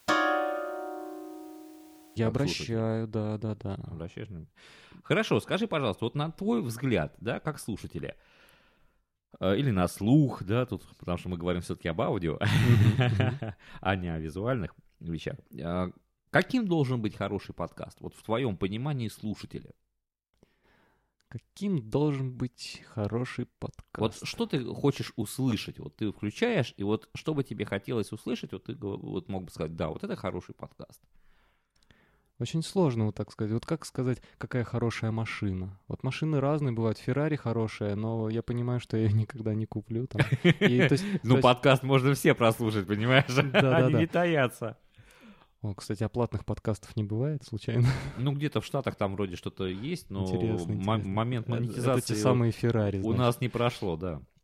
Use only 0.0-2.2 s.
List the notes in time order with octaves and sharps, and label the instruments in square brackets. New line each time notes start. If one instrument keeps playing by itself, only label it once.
[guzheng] D#4 F4 F#4 C#5 D5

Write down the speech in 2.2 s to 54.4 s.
Я обращаю, да, да, да. Обращаешь внимание. Хорошо, скажи, пожалуйста, вот на твой взгляд, да, как слушателя, э, или на слух, да, тут, потому что мы говорим все-таки об аудио, а не о визуальных вещах. А каким должен быть хороший подкаст? Вот в твоем понимании слушателя. Каким должен быть хороший подкаст? Вот что ты хочешь услышать? Вот ты включаешь, и вот что бы тебе хотелось услышать, вот ты вот мог бы сказать, да, вот это хороший подкаст. Очень сложно вот так сказать. Вот как сказать, какая хорошая машина? Вот машины разные бывают. Феррари хорошая, но я понимаю, что я ее никогда не куплю. Ну, подкаст можно все прослушать, понимаешь? Они не таятся. О, кстати, оплатных подкастов не бывает случайно? Ну, где-то в Штатах там вроде что-то есть, но интересно, интересно. момент монетизации это, те самые Феррари. У нас не прошло, да.